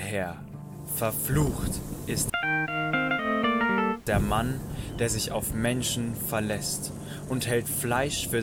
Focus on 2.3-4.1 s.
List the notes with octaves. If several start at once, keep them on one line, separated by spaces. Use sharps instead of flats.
F5
D#3 G5
D#3 F5
C4 F5
F5
A3 D#5
A#3 D5
A#4
G3
A4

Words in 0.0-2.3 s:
Herr. Verflucht ist